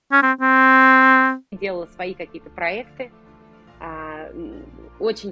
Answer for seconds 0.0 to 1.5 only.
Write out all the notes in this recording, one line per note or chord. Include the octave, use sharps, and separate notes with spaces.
C#4
C4
C4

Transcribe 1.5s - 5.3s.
делала свои какие-то проекты, а, очень